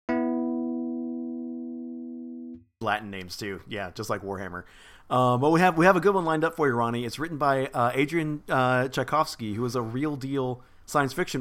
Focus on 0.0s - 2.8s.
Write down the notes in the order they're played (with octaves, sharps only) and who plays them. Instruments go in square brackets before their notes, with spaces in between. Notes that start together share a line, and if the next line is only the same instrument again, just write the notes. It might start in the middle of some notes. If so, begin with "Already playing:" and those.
[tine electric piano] B3 E4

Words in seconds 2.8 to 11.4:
Latin names too. Yeah, just like Warhammer. Um, but we have we have a good one lined up for you, Ronnie. It's written by uh, Adrian uh, Tchaikovsky, who is a real deal science fiction